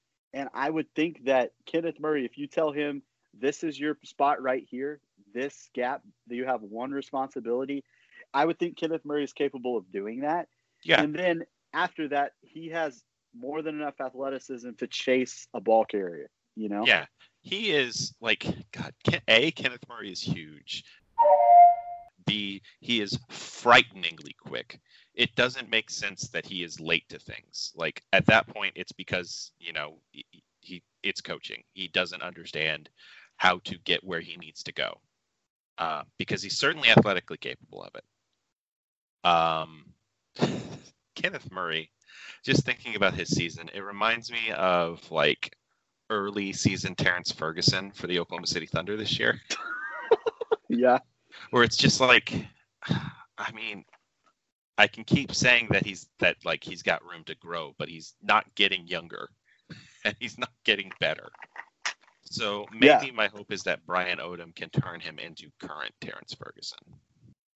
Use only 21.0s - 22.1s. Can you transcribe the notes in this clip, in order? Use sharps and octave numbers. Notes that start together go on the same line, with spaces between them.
A#5
D5
F#5
F5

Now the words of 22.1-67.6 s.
B. He is frighteningly quick. It doesn't make sense that he is late to things. Like at that point, it's because you know he, he it's coaching. He doesn't understand how to get where he needs to go. Uh, because he's certainly athletically capable of it. Um, Kenneth Murray, just thinking about his season, it reminds me of like early season Terrance Ferguson for the Oklahoma City Thunder this year, Yeah. where it's just like, I mean, I can keep saying that he's that like he's got room to grow, but he's not getting younger, and he's not getting better. So maybe Yeah. my hope is that Brian Odom can turn him into current Terrance Ferguson.